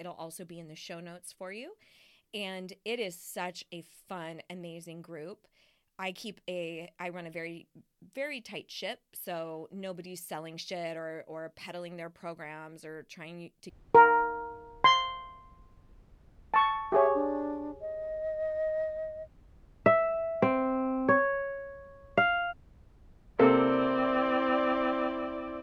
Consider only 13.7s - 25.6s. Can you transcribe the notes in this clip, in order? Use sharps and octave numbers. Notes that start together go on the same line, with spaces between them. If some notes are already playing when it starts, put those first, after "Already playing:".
A#4
C6
A5 C#6
G4 G#4 C#5 E5
D4
D#5
E5
C4
C#5
F5
C3 A#3 C4 E4 A4 D5